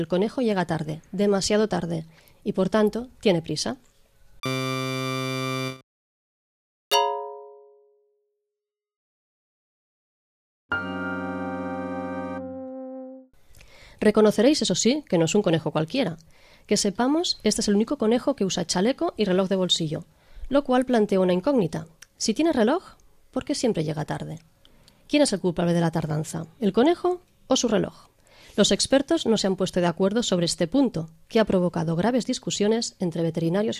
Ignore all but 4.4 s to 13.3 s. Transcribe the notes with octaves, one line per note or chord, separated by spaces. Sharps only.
C3 D6
G#4 C#5 F5 A#5 B5
F#2 C4 D#4 G4 G5 F6